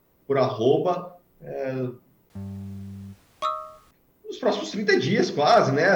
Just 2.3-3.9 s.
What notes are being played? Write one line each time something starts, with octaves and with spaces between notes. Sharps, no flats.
G2
D#5 C#6 D#6 E6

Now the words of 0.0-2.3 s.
por arroba é,